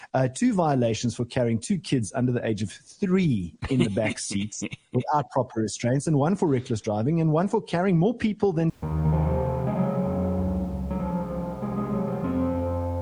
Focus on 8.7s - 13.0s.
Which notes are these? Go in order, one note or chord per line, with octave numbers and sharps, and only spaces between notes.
D#2 D#3
D#3
C3 F3
C3
G#3
C#3 F#3
F2
C#2
C#2
F#3
C2 F3
C2 F3
C3 G#3
G#3
C3 F#3
F3
F2 C4
F2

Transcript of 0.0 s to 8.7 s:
uh, two violations for carrying two kids under the age of three in the back seats without proper restraints, and one for reckless driving, and one for carrying more people than